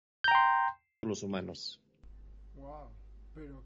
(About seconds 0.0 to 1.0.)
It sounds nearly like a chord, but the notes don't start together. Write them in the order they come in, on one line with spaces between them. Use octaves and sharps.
G6 A#5 G5 C6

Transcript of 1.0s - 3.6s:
los humanos. Wow, pero